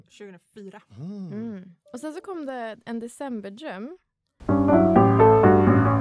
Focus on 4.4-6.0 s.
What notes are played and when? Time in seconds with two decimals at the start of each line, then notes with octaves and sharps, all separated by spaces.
4.49 G2 C#4
4.68 D4
4.72 F#3 E4
4.96 A1 G4
5.19 A3 A4
5.43 G2 F#4
5.67 A1
5.85 C#4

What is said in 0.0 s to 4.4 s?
2004. Mm. Mm. Och sen så kom det en decemberdröm.